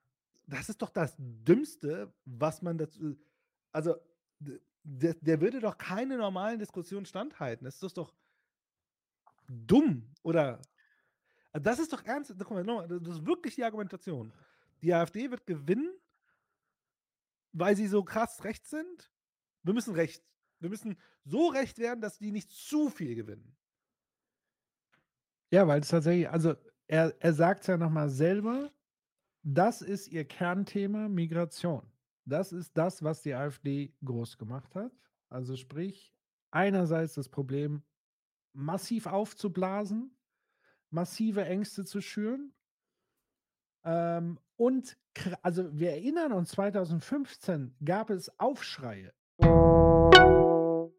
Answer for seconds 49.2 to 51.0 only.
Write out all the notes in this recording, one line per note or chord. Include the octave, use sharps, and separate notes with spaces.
D1 D#2 E3 F3
F#4 F#5